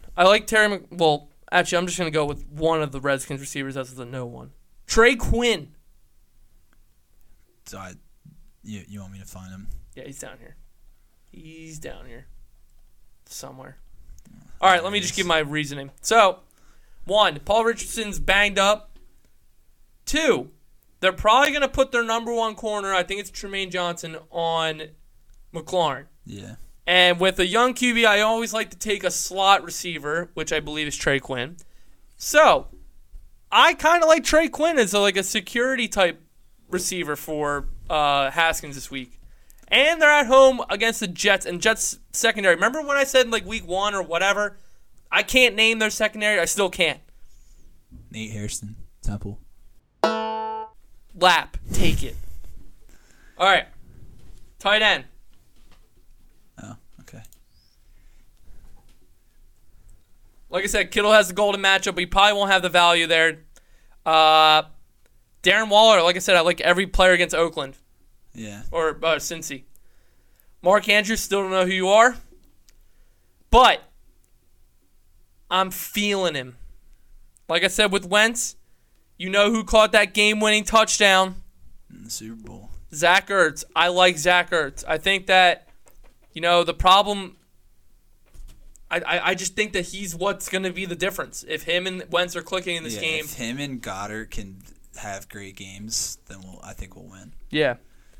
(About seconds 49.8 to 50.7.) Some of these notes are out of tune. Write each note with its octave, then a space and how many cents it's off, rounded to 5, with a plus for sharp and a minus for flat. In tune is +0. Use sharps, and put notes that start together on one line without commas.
A3 +0 B4 -30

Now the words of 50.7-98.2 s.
Lap, take it. All right, tight end. Oh, okay. Like I said, Kittle has the golden matchup, but he probably won't have the value there. Uh, Darren Waller, like I said, I like every player against Oakland Yeah. or uh, Cincy. Mark Andrews, still don't know who you are, but I'm feeling him. Like I said with Wentz, you know who caught that game-winning touchdown? In the Super Bowl. Zach Ertz. I like Zach Ertz. I think that, you know, the problem. I, I, I just think that he's what's going to be the difference. If him and Wentz are clicking in this yeah, game. If him and Goedert can have great games, then we'll. I think we'll win. Yeah.